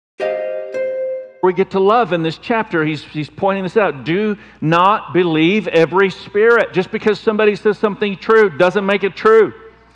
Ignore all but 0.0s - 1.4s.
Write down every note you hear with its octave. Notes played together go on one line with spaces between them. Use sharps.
G4 C5 D#5 F5
C5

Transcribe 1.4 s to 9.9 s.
we get to love in this chapter, he's, he's pointing this out. Do not believe every spirit. Just because somebody says something true doesn't make it true.